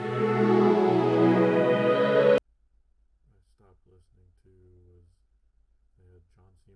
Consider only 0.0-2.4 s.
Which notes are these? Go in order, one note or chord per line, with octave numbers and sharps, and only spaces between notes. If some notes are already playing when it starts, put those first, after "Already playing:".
Already playing: B2 G#3 F#4 A4
E4 G#4
B2 F#3
B4 D#5
C#3 G#3 B4 D#5
A4 C#5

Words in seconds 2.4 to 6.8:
I stopped listening to was they had John C.